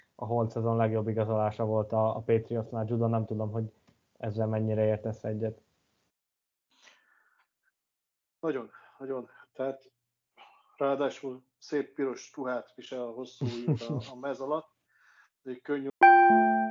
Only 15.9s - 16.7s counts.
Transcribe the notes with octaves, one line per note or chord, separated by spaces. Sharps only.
F4 G5 G6
A3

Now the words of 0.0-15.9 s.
a holt szezon legjobb igazolása volt a, a Patriotsnál. Judon nem tudom, hogy ezzel mennyire értesz egyet. Nagyon, nagyon. Tehát ráadásul szép piros tuhát visel a hosszú a, a mez alatt, hogy könnyű